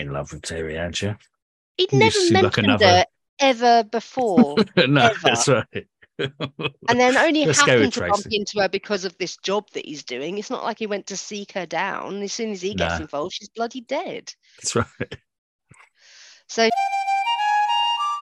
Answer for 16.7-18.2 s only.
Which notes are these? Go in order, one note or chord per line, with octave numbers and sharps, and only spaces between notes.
F5
G5
G5
G5
A#5
G#5
A#5
D6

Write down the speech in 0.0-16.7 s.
in love with Teri Hatcher. He'd He never like mentioned another- her ever before no, Ever. that's right. and then only Let's happened to bump into her because of this job that he's doing it's not like he went to seek her down as soon as he gets No. involved she's bloody dead that's right. So